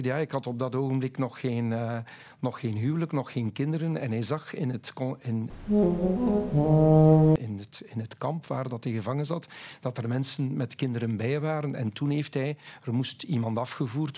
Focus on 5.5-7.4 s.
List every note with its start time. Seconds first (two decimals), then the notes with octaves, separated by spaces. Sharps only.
5.68 G#3
5.83 F3
6.00 F#3
6.16 B3
6.27 G#3
6.51 D3
6.64 D#3